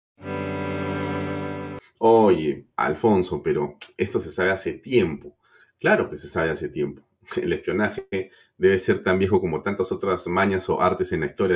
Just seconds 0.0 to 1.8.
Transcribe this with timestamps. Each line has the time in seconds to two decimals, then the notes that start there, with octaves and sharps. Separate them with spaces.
0.20 F#2 D3 G3 B3